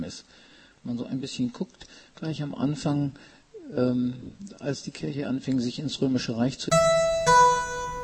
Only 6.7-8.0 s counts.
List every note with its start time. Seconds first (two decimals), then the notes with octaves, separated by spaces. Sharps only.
6.72 E5
7.27 B4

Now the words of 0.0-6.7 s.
ist. Wenn man so ein bisschen guckt, gleich am Anfang, ähm, als die Kirche anfing, sich ins Römische Reich zu